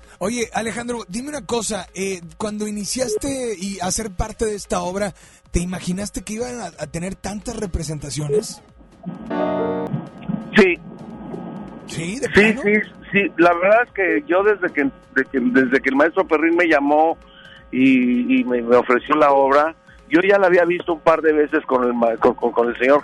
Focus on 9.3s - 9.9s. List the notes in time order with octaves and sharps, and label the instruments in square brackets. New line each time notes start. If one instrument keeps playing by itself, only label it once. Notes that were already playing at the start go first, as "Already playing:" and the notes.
Already playing: [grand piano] F#3 A#3 D4 [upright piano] E5
[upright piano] D#5
A#4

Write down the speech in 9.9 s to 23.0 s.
Sí. Sí, de sí, sí, sí. La verdad es que yo desde que, de que- desde que el maestro Perrín me llamó y, y me, me ofreció la obra, yo ya la había visto un par de veces con el con, con- el señor